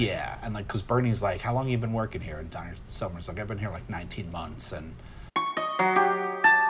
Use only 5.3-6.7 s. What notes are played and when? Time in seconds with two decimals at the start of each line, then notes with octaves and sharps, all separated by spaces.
5.36 C#6
5.57 D#5
5.79 F#3
5.96 G4
6.44 A5